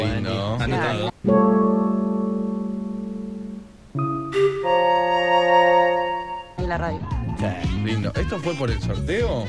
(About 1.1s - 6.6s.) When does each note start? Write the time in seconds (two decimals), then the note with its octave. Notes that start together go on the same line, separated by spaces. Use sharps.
1.24 G3 A3 F4 G4 A4 C#5
3.95 C#3 E4 D#6
4.33 G4
4.63 F3 C#5 A#5